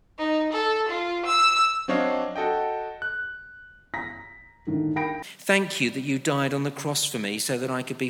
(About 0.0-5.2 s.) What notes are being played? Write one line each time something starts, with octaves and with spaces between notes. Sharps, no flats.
D#4
A4
F4
E6
F#3 C4 D4 C#5 D#5 F5
F#4 A4 D#5 G5
F#6
A#5 A#6 B6
A2 D3 D#3
A#4 G5 B5 A#6 D7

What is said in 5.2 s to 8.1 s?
Thank you that you died on the cross for me so that I could be